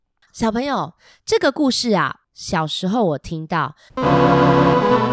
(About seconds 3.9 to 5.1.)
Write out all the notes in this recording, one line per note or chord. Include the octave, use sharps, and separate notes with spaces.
C4
D2 C#3 F3 B3
G#3
B2 A3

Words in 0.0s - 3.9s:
小朋友，这个故事啊，小时候我听到，